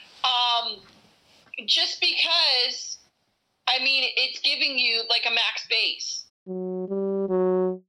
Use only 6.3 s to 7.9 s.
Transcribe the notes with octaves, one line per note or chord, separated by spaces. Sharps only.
F#3
G3
F#3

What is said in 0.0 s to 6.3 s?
um, just because, I mean, it's giving you like a max base.